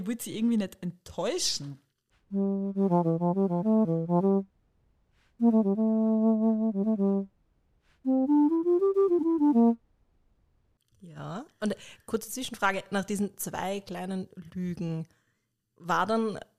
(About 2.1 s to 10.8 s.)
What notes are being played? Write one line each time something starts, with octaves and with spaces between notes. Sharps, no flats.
G3
G3
F3
E3
F3
G3
F3
A3
E3
F3
G3
A#3
A3
G3
A3
G3
A3
G3
C4
D4
E4
F4
G4
G4
F4
D4
E4
D4
A#3